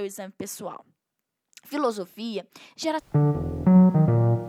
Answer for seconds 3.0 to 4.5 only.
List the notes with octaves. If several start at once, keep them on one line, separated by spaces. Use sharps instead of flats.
D3
E1
F#3
D#3
A#2